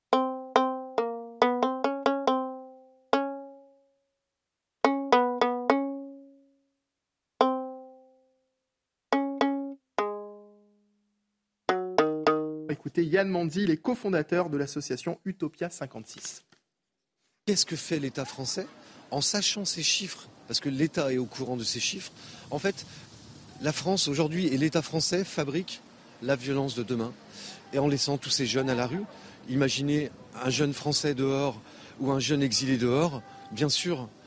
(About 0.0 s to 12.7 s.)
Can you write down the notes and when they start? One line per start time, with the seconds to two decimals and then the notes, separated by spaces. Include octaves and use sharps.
0.13 C4
0.56 C4
0.98 A#3
1.42 B3
1.63 C4
1.84 C#4
2.06 C#4
2.27 C4
3.13 C#4
4.84 C#4
5.12 B3
5.41 B3
5.70 C#4
7.41 C4
9.12 C#4
9.41 C#4
9.98 G#3
11.69 F#3
11.98 D#3
12.27 D#3